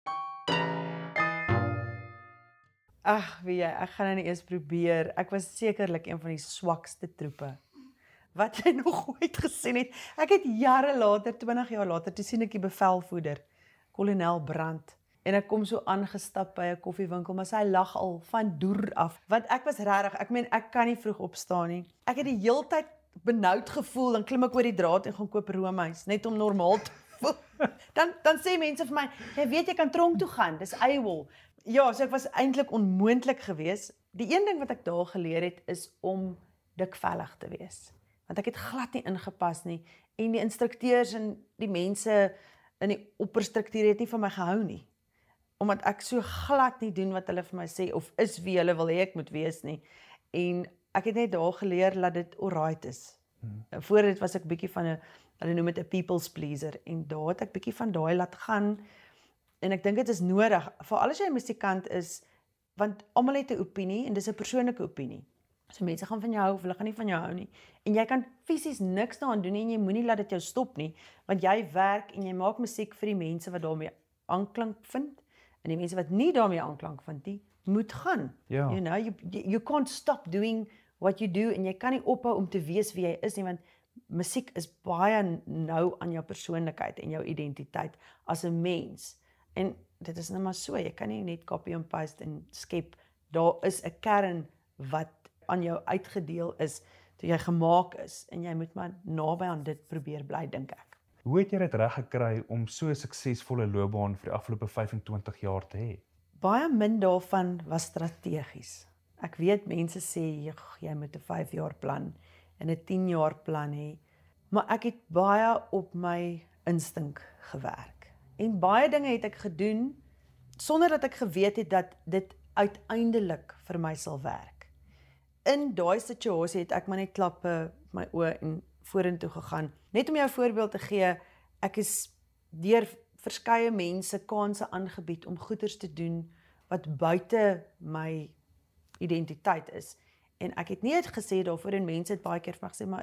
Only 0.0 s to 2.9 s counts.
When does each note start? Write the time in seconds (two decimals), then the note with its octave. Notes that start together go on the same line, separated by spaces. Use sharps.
0.06 G5 C#6
0.48 A1 C#3 B4 A#5 B5
1.16 E3 D#5 D#6 A6 C7
1.48 G2 A#2 F5